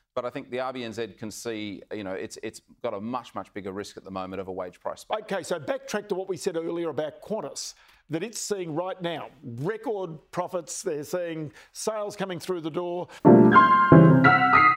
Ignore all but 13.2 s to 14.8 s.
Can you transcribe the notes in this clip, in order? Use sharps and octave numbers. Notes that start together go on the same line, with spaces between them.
B2 F3 G3 A3 A#3 D4
C6 F6 G6 G#6
C#3 E3 G3 C4 C#4
C3
F#5 E6 F6 B6
D#6 B6 C7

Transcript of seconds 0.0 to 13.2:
But I think the RBNZ can see, you know, it's it's got a much much bigger risk at the moment of a wage price spike. Okay, so backtrack to what we said earlier about Qantas that it's seeing right now record profits. They're seeing sales coming through the door.